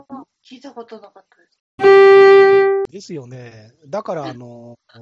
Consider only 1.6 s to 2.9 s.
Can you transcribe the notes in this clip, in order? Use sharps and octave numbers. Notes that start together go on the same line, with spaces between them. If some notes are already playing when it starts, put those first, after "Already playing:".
G4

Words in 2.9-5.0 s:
ですよね。だから、あの、